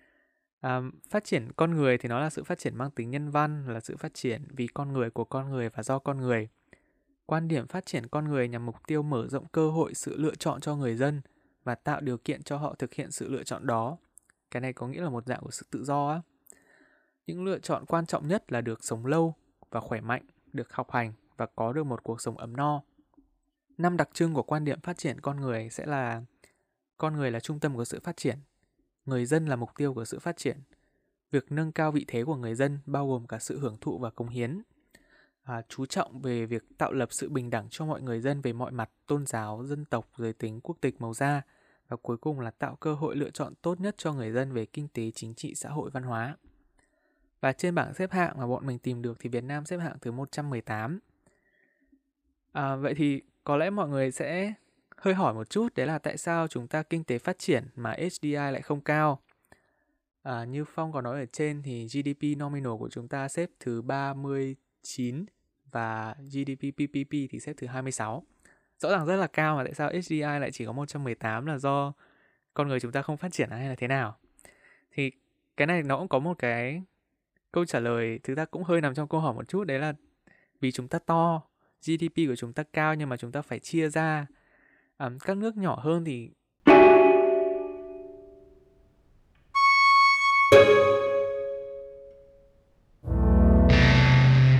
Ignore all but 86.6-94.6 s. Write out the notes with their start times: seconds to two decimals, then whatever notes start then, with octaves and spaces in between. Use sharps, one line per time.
86.67 D4 F#4 G4 E5 G#5
89.55 C#6
90.52 G#4 C#5
93.06 B1 E2 A3
93.70 C3 A5